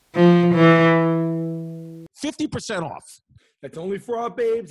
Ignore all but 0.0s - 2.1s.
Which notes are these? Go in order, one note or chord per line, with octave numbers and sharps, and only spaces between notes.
F3
E3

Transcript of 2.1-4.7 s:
50% off. That's only for our babes.